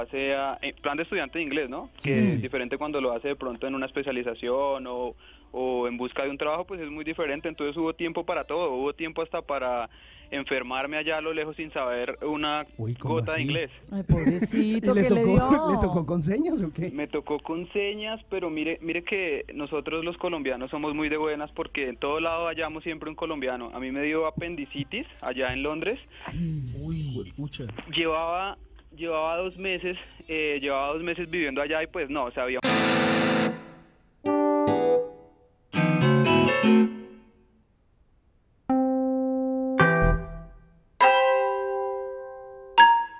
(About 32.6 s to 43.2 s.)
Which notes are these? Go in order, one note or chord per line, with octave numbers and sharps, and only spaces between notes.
E3 A3 B3 C4
D4 G4
E3 B3 G#4
D3 D#3 F3 B3 D#4
C#3 A3 F#4 C5
D2 G#2 B3 E4 F#4 G#4
A4 C5 C#5
A3 C4 F#4 A#4
C4
E3 G4
E1
G4 C5 B5
A#5 G#6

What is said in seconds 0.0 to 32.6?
hace a, en plan de estudiante de inglés, ¿no? Sí, que sí, es diferente cuando lo hace de pronto en una especialización o, o en busca de un trabajo, pues es muy diferente. Entonces hubo tiempo para todo, hubo tiempo hasta para enfermarme allá a lo lejos sin saber una ¿cómo gota de inglés. Ay, pobrecito, ¿Y le ¿qué le tocó, dio? le tocó con señas o qué? Me tocó con señas, pero mire, mire que nosotros los colombianos somos muy de buenas porque en todo lado hallamos siempre un colombiano. A mí me dio apendicitis allá en Londres. Uy, pucha. Llevaba llevaba dos meses, eh, llevaba dos meses viviendo allá y pues no, sabía